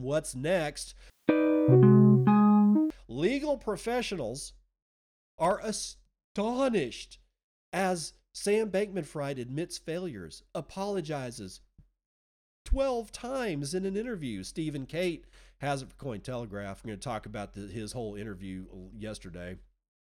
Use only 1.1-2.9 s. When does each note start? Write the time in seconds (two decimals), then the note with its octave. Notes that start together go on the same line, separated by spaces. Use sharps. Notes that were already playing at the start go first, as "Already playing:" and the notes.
1.29 D#4 B4 D5
1.68 C3 F#4
1.83 G#3
2.27 G#3 G#5 D#6
2.75 D#4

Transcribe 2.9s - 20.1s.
Legal professionals are astonished as Sam Bankman Fried admits failures, apologizes, 12 times in an interview. Stephen Katte has it for Cointelegraph. I'm going to talk about the, his whole interview yesterday.